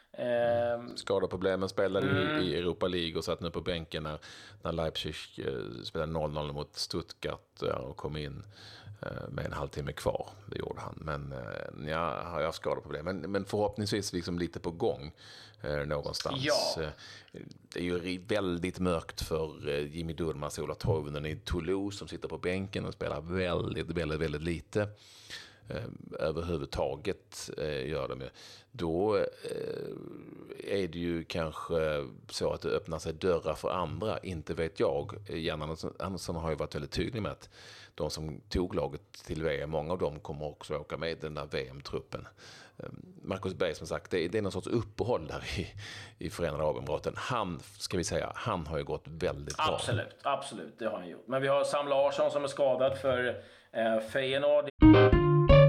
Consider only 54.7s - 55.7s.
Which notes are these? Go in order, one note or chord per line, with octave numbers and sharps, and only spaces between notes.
A2 D#4
G4 C5 D#5
D3 F4
D3 C#5 D5